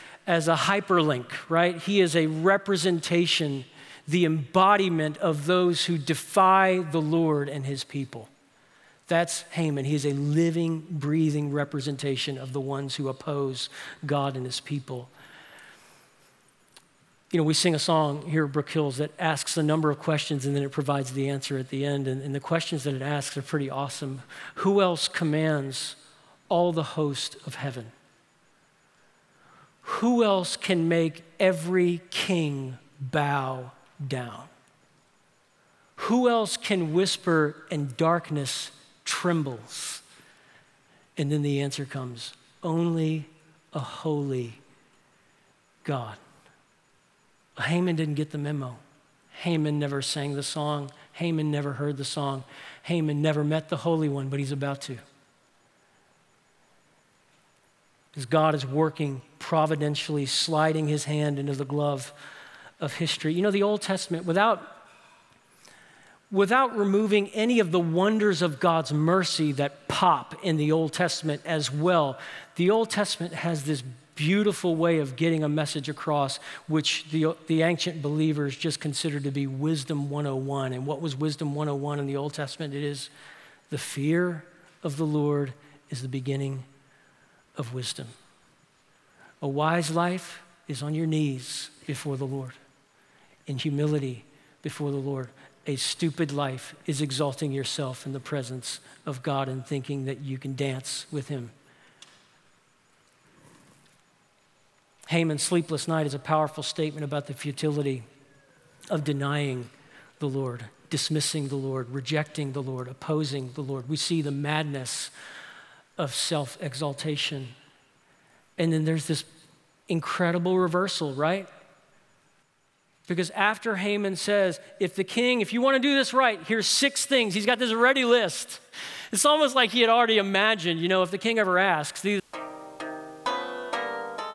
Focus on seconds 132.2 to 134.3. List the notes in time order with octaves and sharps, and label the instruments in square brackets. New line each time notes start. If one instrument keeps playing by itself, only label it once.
[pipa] C3 D#3 G3
C3 D#3
F3 A3 B3 C#4 B4
D3 G3 A#3 B3 A#4
G#3 A4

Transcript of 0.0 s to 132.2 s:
as a hyperlink, right? He is a representation, the embodiment of those who defy the Lord and his people. That's Haman. He is a living, breathing representation of the ones who oppose God and his people. You know, we sing a song here at Brook Hills that asks a number of questions and then it provides the answer at the end. And, and the questions that it asks are pretty awesome. Who else commands all the host of heaven? Who else can make every king bow down? Who else can whisper and darkness trembles. And then the answer comes only a holy God. Haman didn't get the memo. Haman never sang the song. Haman never heard the song. Haman never met the Holy One, but he's about to. Because God is working providentially, sliding his hand into the glove of history. You know, the Old Testament, without without removing any of the wonders of God's mercy that pop in the Old Testament as well. The Old Testament has this beautiful way of getting a message across, which the, the ancient believers just considered to be wisdom 101. And what was wisdom 101 in the Old Testament? It is the fear of the Lord is the beginning of wisdom. A wise life is on your knees before the Lord, in humility before the Lord a stupid life is exalting yourself in the presence of God and thinking that you can dance with Him. Haman's sleepless night is a powerful statement about the futility of denying the Lord, dismissing the Lord, rejecting the Lord, opposing the Lord. We see the madness of self exaltation. And then there's this incredible reversal, right? Because after Haman says, if the king, if you want to do this right, here's six things, he's got this ready list. It's almost like he had already imagined, you know, if the king ever asks, these